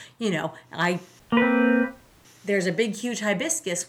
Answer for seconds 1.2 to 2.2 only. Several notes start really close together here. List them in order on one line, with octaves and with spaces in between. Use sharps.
A#3 B4 C4